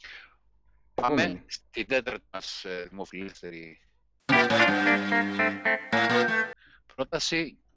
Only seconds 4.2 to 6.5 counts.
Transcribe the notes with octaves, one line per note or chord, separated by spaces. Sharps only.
C3
A#2 E4 G4
A2
D4 F4
G2
A#3 D4
A#3
A3 C4
A3 C4
A2 A#3
A#2
A3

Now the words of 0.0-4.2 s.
Πάμε στην τέταρτη μας ε, δημοφιλέστερη